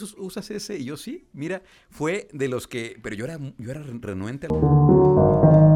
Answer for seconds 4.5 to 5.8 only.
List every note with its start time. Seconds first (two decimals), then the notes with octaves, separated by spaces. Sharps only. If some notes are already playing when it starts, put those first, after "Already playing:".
Already playing: D#2
4.62 D3
4.89 F#3
5.17 G#1
5.43 D#3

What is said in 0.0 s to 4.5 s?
usas ese? Y yo sí, mira, fue de los que, pero yo era, yo era renuente a